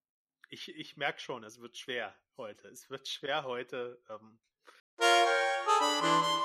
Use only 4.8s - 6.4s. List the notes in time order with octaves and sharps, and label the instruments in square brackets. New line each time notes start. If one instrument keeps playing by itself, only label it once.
[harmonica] F4 A#4 C#5
C#5 G5
G#4 A4
D4 B5
E3 D4 C6
C6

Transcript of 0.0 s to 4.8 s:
ich ich merke schon, es wird schwer heute. Es wird schwer heute ähm,